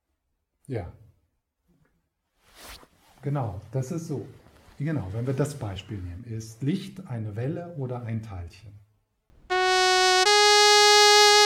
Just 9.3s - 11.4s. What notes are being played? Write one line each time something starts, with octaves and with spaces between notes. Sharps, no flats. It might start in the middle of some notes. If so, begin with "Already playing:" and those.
F#4
G#4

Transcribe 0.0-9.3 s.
Ja. Genau, das ist so. Genau, wenn wir das Beispiel nehmen, ist Licht eine Welle oder ein Teilchen?